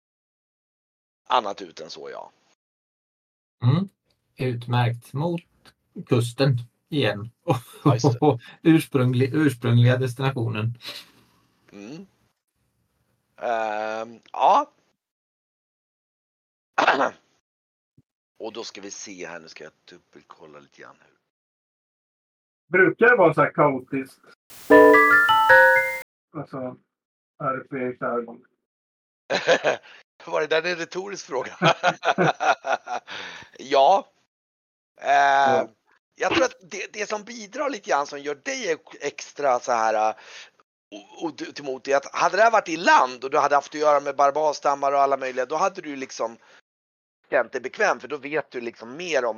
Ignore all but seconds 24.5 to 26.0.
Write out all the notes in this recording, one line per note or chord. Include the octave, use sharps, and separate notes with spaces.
D4 A4 B4 D#5 B5 A6
D6 G#6 B6
F6 A6
A5 E6 F#7
C5 A#5 F#6 G#6 A#6
C7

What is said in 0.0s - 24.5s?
annat ut än så ja. Mm. Utmärkt. Mot kusten igen. Ja, just Ursprunglig, ursprungliga destinationen. Mm. Ehm, ja. Och då ska vi se här, nu ska jag dubbelkolla lite grann. Hur. Brukar det vara så här kaotiskt?